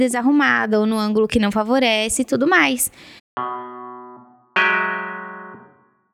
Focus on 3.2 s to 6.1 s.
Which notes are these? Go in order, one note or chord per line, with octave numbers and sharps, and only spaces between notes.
B2
F#3 G#3 G4 D#5 E5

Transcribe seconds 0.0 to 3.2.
desarrumada ou no ângulo que não favorece e tudo mais.